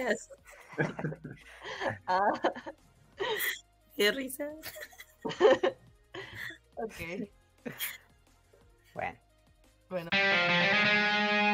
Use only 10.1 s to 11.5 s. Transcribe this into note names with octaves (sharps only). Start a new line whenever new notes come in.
G3
F3
F3
G3
G#3
G#3